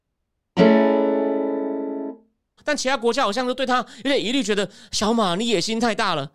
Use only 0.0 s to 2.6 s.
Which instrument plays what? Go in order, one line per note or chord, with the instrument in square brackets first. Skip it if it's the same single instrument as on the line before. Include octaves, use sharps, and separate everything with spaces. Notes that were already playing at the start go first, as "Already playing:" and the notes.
[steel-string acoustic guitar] G#3 A3 C#4 E4 D5 A#5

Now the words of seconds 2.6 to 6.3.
但其他国家好像都对他有点疑虑，觉得小马你野心太大了。